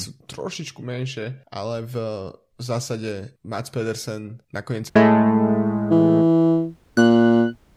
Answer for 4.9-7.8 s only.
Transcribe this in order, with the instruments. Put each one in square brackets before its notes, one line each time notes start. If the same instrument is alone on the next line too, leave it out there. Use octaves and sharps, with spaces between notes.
[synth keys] A2 G#3 A3
[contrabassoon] E3
[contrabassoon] A#2 [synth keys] F#6